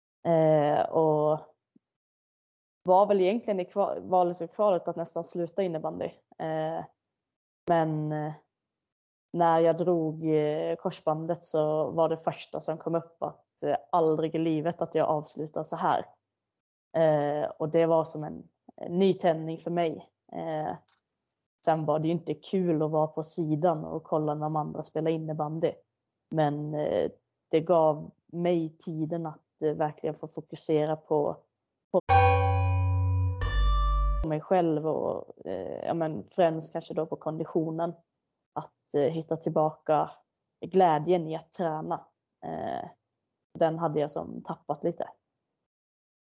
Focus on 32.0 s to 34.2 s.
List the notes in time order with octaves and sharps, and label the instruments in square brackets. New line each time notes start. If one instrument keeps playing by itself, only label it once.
[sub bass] F#2 [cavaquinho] B4 C#5 G5
[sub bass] G1 [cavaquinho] D5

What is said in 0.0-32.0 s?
Och var väl egentligen i valet och kvalet att nästan sluta innebandy. Men eh, när jag drog eh, korsbandet så var det första som kom upp att eh, aldrig i livet att jag avslutar så här. Och det var som en nytändning för mig. Sen var det ju inte kul att vara på sidan och kolla när de andra spelade innebandy. Men det gav mig tiden att verkligen få fokusera på, på